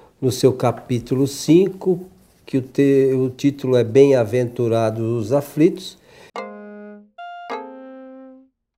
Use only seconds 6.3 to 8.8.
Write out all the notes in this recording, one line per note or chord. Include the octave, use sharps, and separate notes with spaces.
G#3 A#3 C5
F5
A#3 C4 G#4 A4